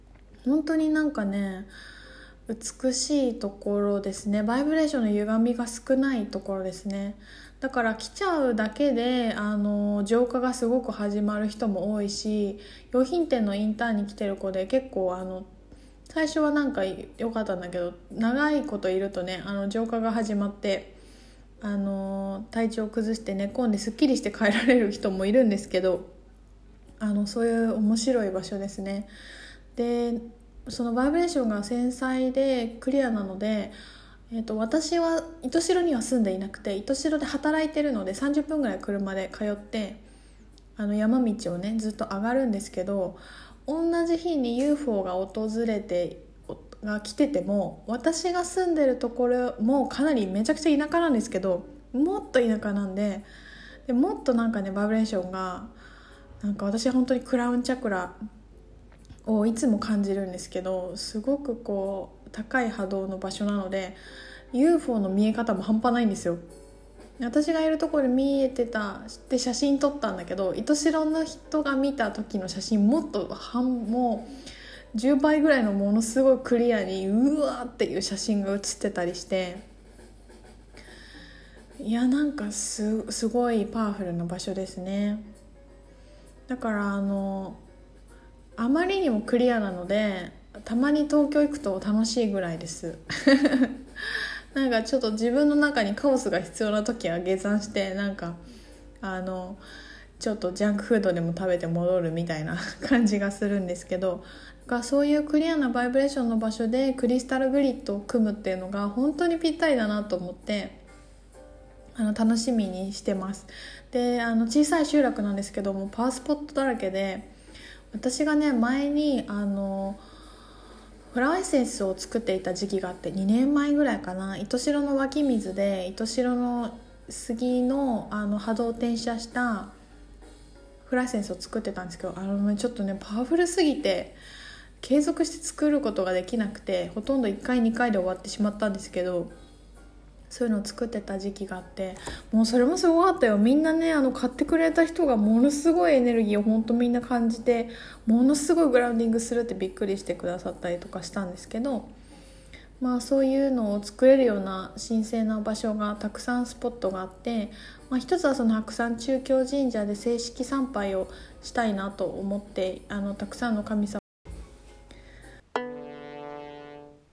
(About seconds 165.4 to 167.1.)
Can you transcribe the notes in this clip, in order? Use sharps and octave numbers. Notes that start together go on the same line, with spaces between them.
E2 D3 B3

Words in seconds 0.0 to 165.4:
本当になんかね美しいところですね。バイブレーションの歪みが少ないところですね。だから来ちゃうだけであの浄化がすごく始まる人も多いし用品店のインターンに来てる子で結構あの最初はなんか良かったんだけど長いこといるとねあの浄化が始まってあの体調を崩して寝込んですっきりして帰られる人もいるんですけどあのそういう面白い場所ですね。でそのバイブレーションが繊細でクリアなので、えーと、私は糸代には住んでいなくて糸代で働いてるので30分ぐらい車で通って あの山道をねずっと上がるんですけど 同じ日に UFO が訪れて が来てても私が住んでるところもかなりめちゃくちゃ田舎なんですけどもっと田舎なんででもっとなんかねバイブレーションがなんか私は本当にクラウンチャクラをいつも感じるんですけどすごくこう高い波動の場所なので UFO の見え方も半端ないんですよ。私がいるところで見えてたで写真撮ったんだけど糸代の人が見た時の写真もっと半もう 10倍ぐらいのものすごいクリアにうわーっていう写真が写ってたりして。いやなんかすすごいパワフルな場所ですね。だからあのあまりにもクリアなのでたまに東京行くと楽しいぐらいです。なんかちょっと自分の中にカオスが必要な時は下山してなんかあのちょっとジャンクフードでも食べて戻るみたいな感じがするんですけどがそういうクリアなバイブレーションの場所でクリスタルグリッドを組むっていうのが本当にぴったりだなと思ってあの楽しみにしてます。であの小さい集落なんですけどもパワースポットだらけで私がね前にあの フラワーエッセンスを作っていた時期があって2年前ぐらいかな。糸代の湧き水で糸代の杉のあの波動転写したフラワーエッセンスを作ってたんですけどあのちょっとねパワフルすぎて 継続して作ることができなくてほとんど1回2回で終わってしまったんですけど そういうのを作ってた時期があってもうそれもすごかったよ。みんなねあの買ってくれた人がものすごいエネルギーを本当みんな感じてものすごいグラウンディングするってびっくりしてくださったりとかしたんですけどまあそういうのを作れるような神聖な場所がたくさんスポットがあって、まあ、一つはその白山中京神社で正式参拝をしたいなと思ってあのたくさんの神様